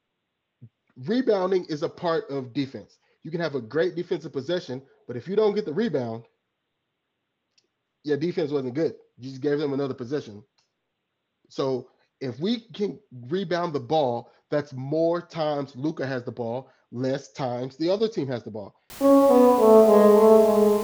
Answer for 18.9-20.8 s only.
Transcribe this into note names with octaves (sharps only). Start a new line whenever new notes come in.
C#4
B3
A3
G#3
A3
G#3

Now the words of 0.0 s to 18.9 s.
rebounding is a part of defense. You can have a great defensive possession, but if you don't get the rebound, your defense wasn't good. You just gave them another possession. So if we can rebound the ball, that's more times Luka has the ball, less times the other team has the ball.